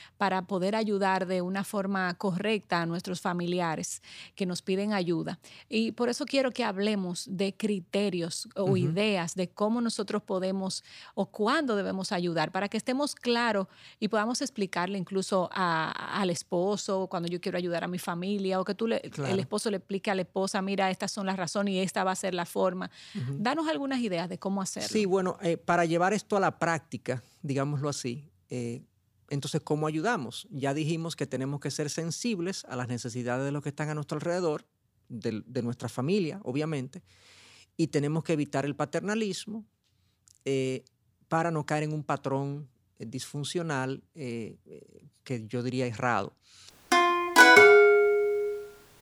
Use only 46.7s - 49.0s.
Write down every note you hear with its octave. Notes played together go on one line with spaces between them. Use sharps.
F4
E4 B4 F#5
G#4 F5 C#7